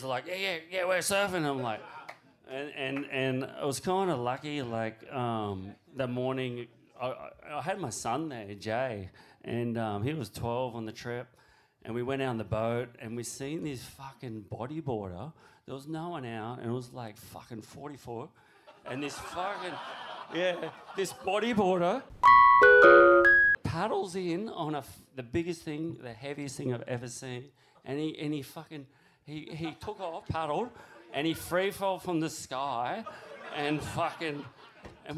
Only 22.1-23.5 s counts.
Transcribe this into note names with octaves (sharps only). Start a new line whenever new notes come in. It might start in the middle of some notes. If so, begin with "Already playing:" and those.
B5 C#6 B6
G#4 B4 F#6
F4 C#5 D#6 F6
G#6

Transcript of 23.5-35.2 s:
paddles in on a, the biggest thing, the heaviest thing I've ever seen. And he, and he fucking, he, he took off, paddled, and he free fell from the sky and fucking, and